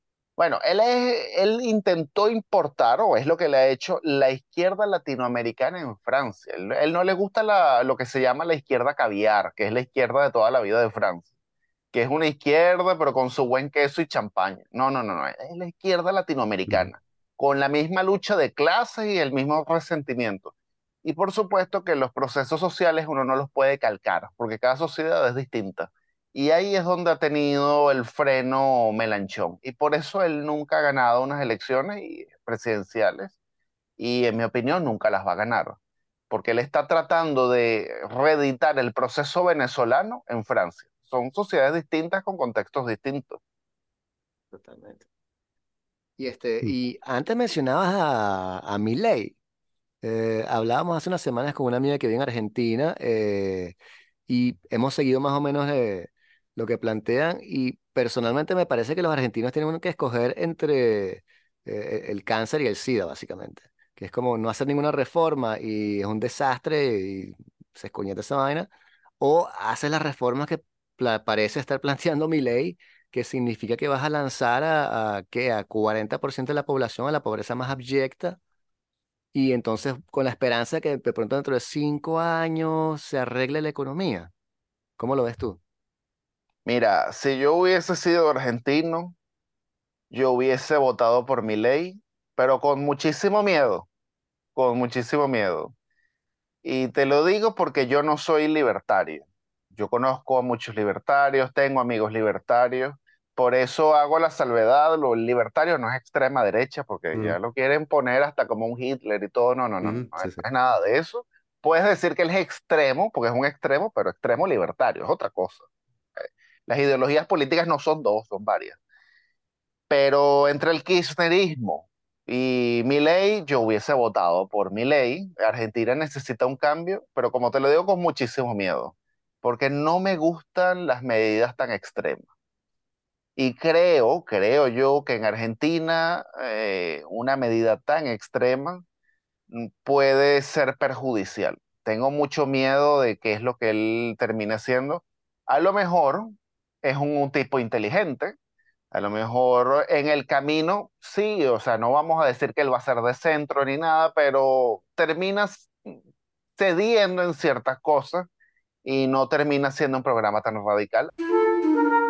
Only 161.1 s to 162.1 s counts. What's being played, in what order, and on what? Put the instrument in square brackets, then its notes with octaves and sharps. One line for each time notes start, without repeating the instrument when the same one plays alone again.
[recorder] E4
[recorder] F4 [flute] A4
[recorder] D#4
[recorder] D4 [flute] A#4
[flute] A#4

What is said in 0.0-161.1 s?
Bueno, él, es, él intentó importar, o es lo que le ha hecho, la izquierda latinoamericana en Francia. Él, no le gusta la, lo que se llama la izquierda caviar, que es la izquierda de toda la vida de Francia, que es una izquierda, pero con su buen queso y champaña. No, no, no, no, es la izquierda latinoamericana, con la misma lucha de clases y el mismo resentimiento. Y por supuesto que los procesos sociales uno no los puede calcar, porque cada sociedad es distinta. Y ahí es donde ha tenido el freno Melanchón. Y por eso él nunca ha ganado unas elecciones presidenciales. Y en mi opinión nunca las va a ganar. Porque él está tratando de reeditar el proceso venezolano en Francia. Son sociedades distintas con contextos distintos. Totalmente. Y, este, y antes mencionabas a, a Milei. Eh, hablábamos hace unas semanas con una amiga que vive en Argentina eh, y hemos seguido más o menos eh, lo que plantean y personalmente me parece que los argentinos tienen que escoger entre eh, el cáncer y el SIDA, básicamente, que es como no hacer ninguna reforma y es un desastre y se escoñeta esa vaina, o haces las reformas que parece estar planteando Milei, que significa que vas a lanzar a, a, ¿qué? a 40% de la población a la pobreza más abyecta y entonces, con la esperanza de que de pronto dentro de cinco años se arregle la economía. ¿Cómo lo ves tú? Mira, si yo hubiese sido argentino, yo hubiese votado por Milei, pero con muchísimo miedo, con muchísimo miedo. Y te lo digo porque yo no soy libertario. Yo conozco a muchos libertarios, tengo amigos libertarios, por eso hago la salvedad, lo libertario no es extrema derecha, porque mm, ya lo quieren poner hasta como un Hitler y todo, no, no, no, no, mm, no sí, es sí. nada de eso. Puedes decir que él es extremo, porque es un extremo, pero extremo libertario, es otra cosa. Las ideologías políticas no son dos, son varias. Pero entre el kirchnerismo y Milei, yo hubiese votado por Milei. Argentina necesita un cambio, pero como te lo digo con muchísimo miedo, porque no me gustan las medidas tan extremas. Y creo, creo yo que en Argentina eh, una medida tan extrema mm, puede ser perjudicial. Tengo mucho miedo de qué es lo que él termine haciendo. A lo mejor es un, un tipo inteligente, a lo mejor en el camino, sí, o sea, no vamos a decir que él va a ser de centro ni nada, pero terminas cediendo en ciertas cosas y no termina siendo un programa tan radical.